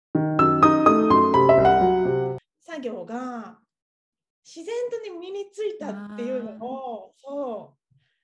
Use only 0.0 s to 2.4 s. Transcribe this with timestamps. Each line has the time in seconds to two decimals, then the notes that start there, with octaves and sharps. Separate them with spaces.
0.15 D#3
0.39 F#2 E6
0.63 D#4 D#6
0.86 A3 D#6
1.10 F#2 C6
1.34 C3 B5
1.49 E5
1.58 C2
1.65 F#5
1.81 F#3
2.05 C3